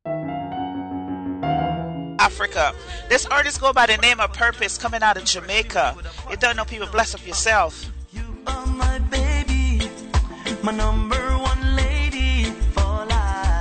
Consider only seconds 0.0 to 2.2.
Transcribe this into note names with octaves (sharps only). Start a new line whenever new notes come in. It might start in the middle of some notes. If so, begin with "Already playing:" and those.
D#3 E5
F#2
F5
F#2
F#5
F#2
F#2
F#2
F#2
F#2
D#2 F5
F#5
E3 F5
E3
C#3